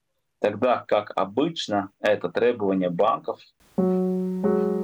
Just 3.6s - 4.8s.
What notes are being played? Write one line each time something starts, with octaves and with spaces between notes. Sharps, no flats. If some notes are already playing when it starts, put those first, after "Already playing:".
F#3
F#3 G#3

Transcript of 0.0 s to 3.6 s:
Тогда, как обычно, это требование банков,